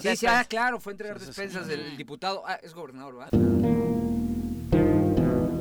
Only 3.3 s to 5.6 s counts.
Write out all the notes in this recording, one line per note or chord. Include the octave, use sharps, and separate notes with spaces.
E2 G2 A#2
E1 A#3
G2 D#3 F3
G#1 E2 B2 E3